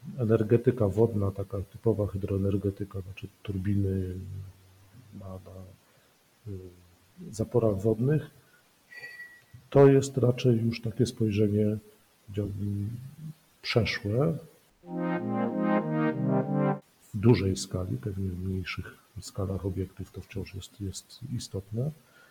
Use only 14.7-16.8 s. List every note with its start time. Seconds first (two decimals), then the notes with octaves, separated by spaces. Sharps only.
14.85 F3 C4 D#4
15.16 A#2 G#3 C4
15.48 F3 G#3 C4 D#4
15.79 D#3 A#3 D#4
16.09 C3 D#3 G3
16.40 D3 G3 C4